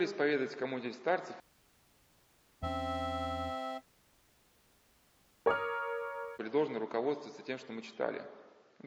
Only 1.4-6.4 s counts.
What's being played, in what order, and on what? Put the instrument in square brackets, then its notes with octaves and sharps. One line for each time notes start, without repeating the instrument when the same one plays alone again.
[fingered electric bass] E2 C#4 [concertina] C4 E5
[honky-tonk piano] A#4 C#5 D6 D#6 F6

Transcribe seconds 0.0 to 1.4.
ли исповедовать кому-нибудь старцев